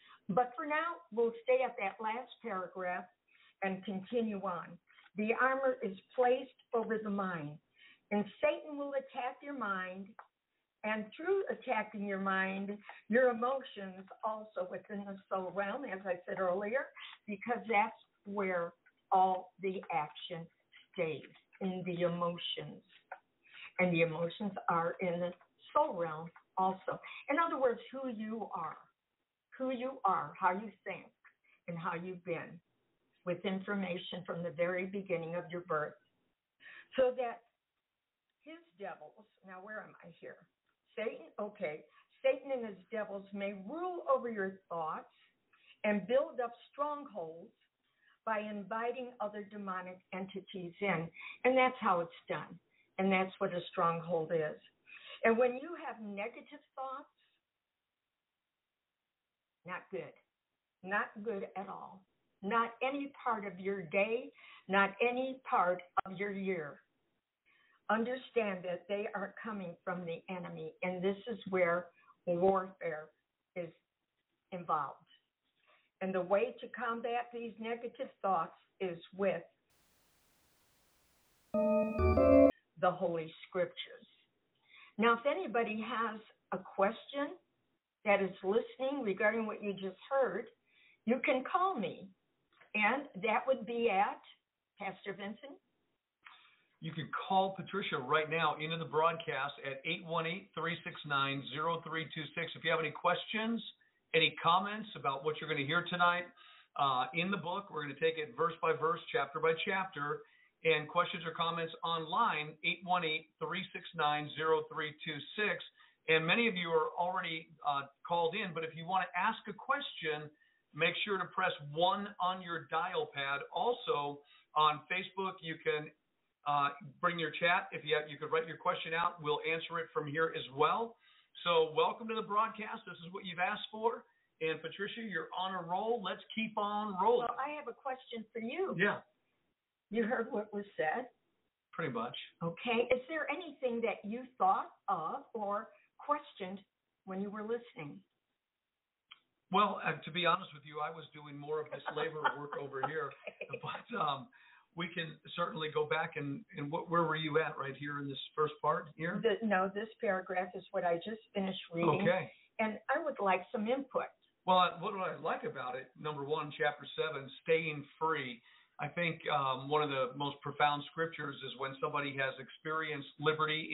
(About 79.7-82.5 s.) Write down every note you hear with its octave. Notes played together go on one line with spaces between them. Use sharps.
A3 D#5
E2 A3 F#4 D6
C#4 C5 D5 E5